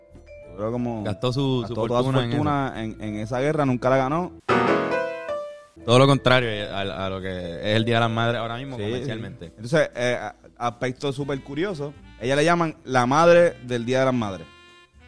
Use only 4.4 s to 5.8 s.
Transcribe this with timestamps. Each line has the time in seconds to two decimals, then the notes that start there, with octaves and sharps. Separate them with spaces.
4.49 F2 B2 F#3 G3 A#3 B3
4.66 B2 E3 G#3 A#3 B3 C#4
4.90 E4 B4 C5
5.29 D5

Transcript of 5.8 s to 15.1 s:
Todo lo contrario a, a lo que es el Día de las Madres ahora mismo, Sí, comercialmente. sí. Entonces, eh, aspecto súper curioso, ella le llaman la madre del Día de las Madres.